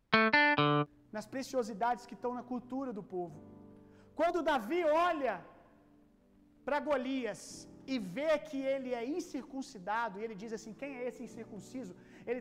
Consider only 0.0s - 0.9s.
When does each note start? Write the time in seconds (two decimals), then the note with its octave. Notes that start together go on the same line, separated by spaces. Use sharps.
0.14 A3
0.33 D4
0.58 D3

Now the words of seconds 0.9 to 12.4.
nas preciosidades que estão na cultura do povo. Quando Davi olha para Golias e vê que ele é incircuncidado, e ele diz assim: Quem é esse incircunciso? Ele